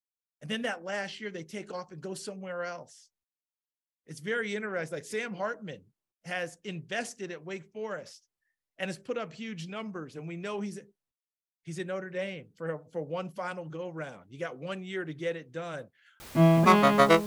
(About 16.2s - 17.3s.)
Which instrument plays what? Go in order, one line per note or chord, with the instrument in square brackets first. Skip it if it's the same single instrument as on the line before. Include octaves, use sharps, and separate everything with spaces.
[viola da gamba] E3
[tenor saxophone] F#3 [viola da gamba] G#3
[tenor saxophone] C#3
C#3
E3